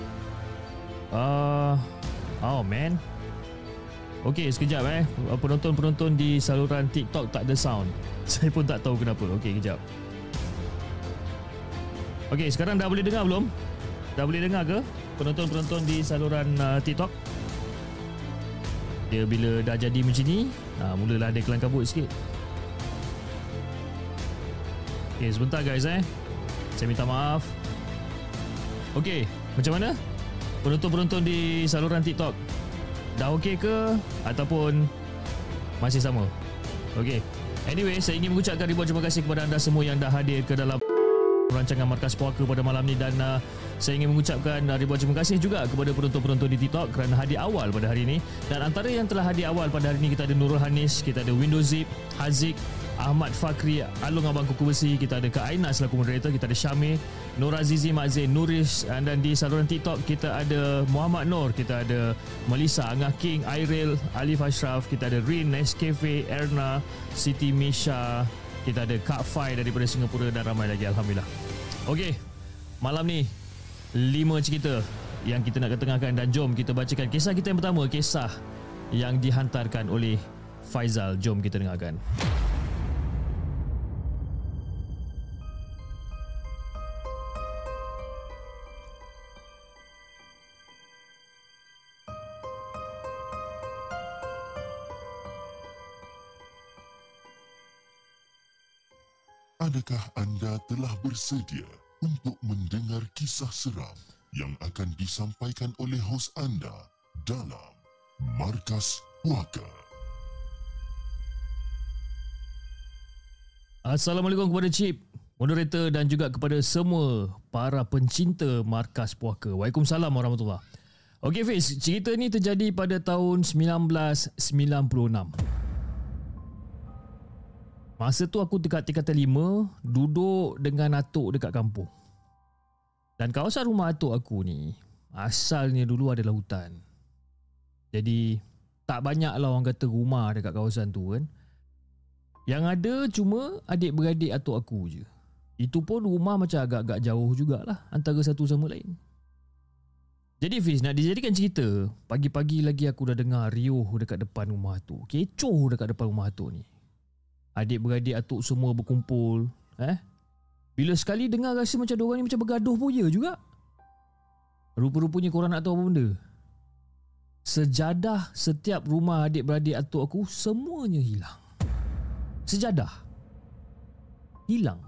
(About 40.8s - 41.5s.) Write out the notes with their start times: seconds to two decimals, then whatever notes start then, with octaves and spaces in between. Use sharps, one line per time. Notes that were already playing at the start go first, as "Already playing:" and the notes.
40.81 A4
40.89 F4
40.97 G4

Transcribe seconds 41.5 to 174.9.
rancangan Markas Puaka pada malam ni dan uh, saya ingin mengucapkan uh, ribuan terima kasih juga kepada penonton-penonton di TikTok kerana hadir awal pada hari ini. Dan antara yang telah hadir awal pada hari ini kita ada Nurul Hanis, kita ada Windows Zip, Haziq, Ahmad Fakri, Alung Abang Kuku Besi, kita ada Kak Aina selaku moderator, kita ada Syamir, Nur Azizi Mak Zain, Nuris dan di saluran TikTok kita ada Muhammad Nur, kita ada Melissa, Angah King, Airil, Alif Ashraf, kita ada Rin, Nescafe, Erna, Siti Misha, kita ada Kak Fai daripada Singapura dan ramai lagi Alhamdulillah. Okey, malam ni lima cerita yang kita nak ketengahkan dan jom kita bacakan kisah kita yang pertama, kisah yang dihantarkan oleh Faizal. Jom kita dengarkan. Adakah anda telah bersedia untuk mendengar kisah seram yang akan disampaikan oleh hos anda dalam Markas Puaka? Assalamualaikum kepada Cip, moderator dan juga kepada semua para pencinta Markas Puaka. Waalaikumsalam warahmatullahi Okey Fiz, cerita ni terjadi pada tahun 1996. Masa tu aku dekat tingkatan lima Duduk dengan atuk dekat kampung. Dan kawasan rumah atuk aku ni Asalnya dulu adalah hutan. Jadi Tak banyak lah orang kata rumah dekat kawasan tu kan. Yang ada cuma adik-beradik atuk aku je. Itu pun rumah macam agak-agak jauh jugalah Antara satu sama lain. Jadi Fiz nak dijadikan cerita Pagi-pagi lagi aku dah dengar riuh dekat depan rumah tu Kecoh dekat depan rumah tu ni Adik-beradik atuk semua berkumpul eh? Bila sekali dengar rasa macam diorang ni macam bergaduh pun ya juga. Rupa-rupanya korang nak tahu apa benda? Sejadah setiap rumah adik-beradik atuk aku semuanya hilang. Sejadah. Hilang.